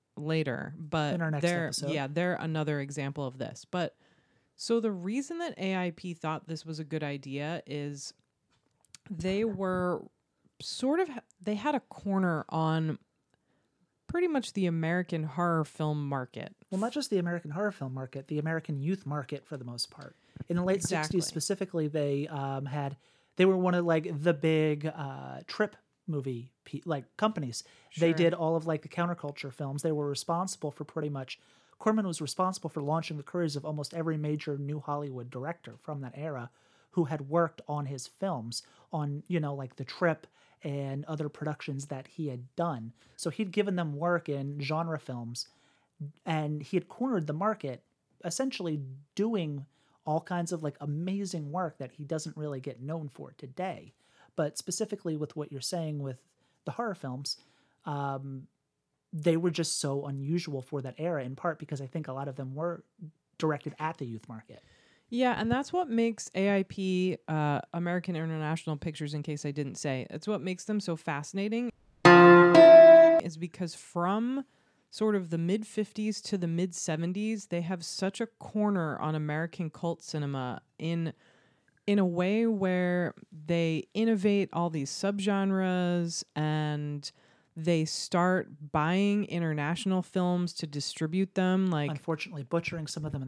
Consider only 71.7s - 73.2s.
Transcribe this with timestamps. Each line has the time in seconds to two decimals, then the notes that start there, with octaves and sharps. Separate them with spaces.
72.05 F3
72.54 E4